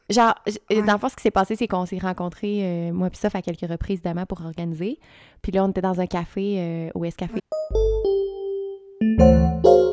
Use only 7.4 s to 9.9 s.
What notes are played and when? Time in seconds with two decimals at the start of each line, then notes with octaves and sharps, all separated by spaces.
7.52 D#5
7.71 G1 A4
8.05 G4
9.01 A3
9.18 D2 E3 A3 C5 C#5 F#5
9.64 F#4 G#4 A#4 C5 C#5 F5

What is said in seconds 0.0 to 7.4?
Genre, Ouais. dans le fond, ce qui s'est passé, c'est qu'on s'est rencontrés, euh, moi puis ça, à quelques reprises, évidemment, pour organiser. Puis là, on était dans un café, euh, au S-Café, Ouais.